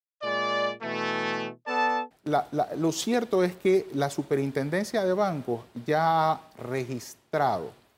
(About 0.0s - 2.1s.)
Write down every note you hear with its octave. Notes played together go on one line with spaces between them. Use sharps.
A#2 G#3 D5
B2 E3 A3
B3 A4 D5 A5